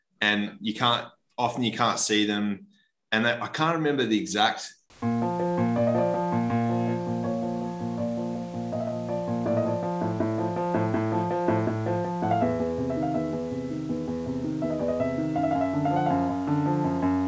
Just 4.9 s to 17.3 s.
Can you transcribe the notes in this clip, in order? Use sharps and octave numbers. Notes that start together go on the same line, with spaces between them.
A#2
F3
F3
A#2
A#2 D5
D#5
F3 D5
F3
A#2
A#2
F3
F3
A#2
A#2 C#5
F3
F3
A#2
A#2 D5
F3
F3
A#2
A#2 D#5
E5
F3 D#5
F3 D5
A#2
A2 D5
D#5
F3 D5
F3
A2
A2
F3
F3
A2
A2
F3
F3
A2
A2
F3
F3
A2 F#5
F5
E2 E5
E2
C3
E5
D#3
F5
E2 E5
E2
C3
D#3
E2
E2
C3
D#3
E2 E5
D#5
E2 D5
D#5
C3 E5
D#3
F#2 F5
E5
F#2 F5
E5
D3
F5
F3
F#5
F#2 F5
F#2
D3
F3
F#2
F#2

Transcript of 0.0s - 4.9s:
And you can't, often you can't see them and that, I can't remember the exact